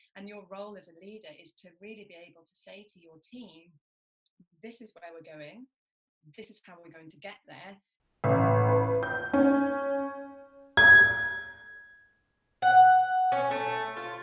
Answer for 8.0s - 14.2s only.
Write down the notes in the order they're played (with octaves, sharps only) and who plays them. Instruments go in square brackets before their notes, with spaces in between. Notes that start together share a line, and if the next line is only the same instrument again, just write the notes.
[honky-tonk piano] A1
B4
G6
C#4
[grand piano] G#6
[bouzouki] F#5
C#4
A3
F4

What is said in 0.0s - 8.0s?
And your role as a leader is to really be able to say to your team, this is where we're going. This is how we're going to get there.